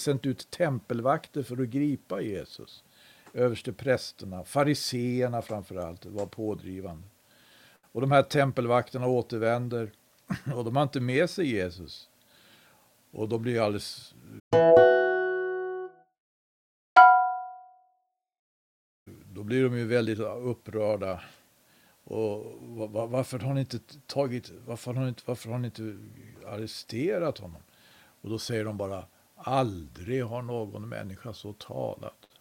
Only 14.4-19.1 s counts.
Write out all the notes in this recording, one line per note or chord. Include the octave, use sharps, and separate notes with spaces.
E3
F#4
F5 F#5 B5 F6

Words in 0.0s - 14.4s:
sänt ut tempelvakter för att gripa Jesus. Översteprästerna, fariseerna framför allt, var pådrivande. Och de här tempelvakterna återvänder och de har inte med sig Jesus. Och då blir, alldeles,